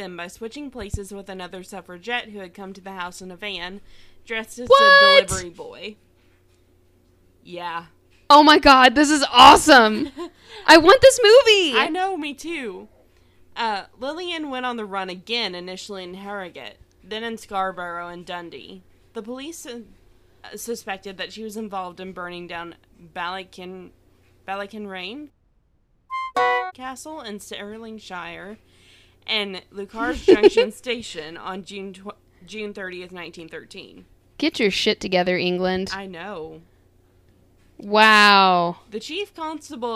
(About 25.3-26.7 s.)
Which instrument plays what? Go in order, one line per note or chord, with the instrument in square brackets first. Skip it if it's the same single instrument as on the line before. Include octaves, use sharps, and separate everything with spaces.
[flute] C6
[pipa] F#4 [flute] B4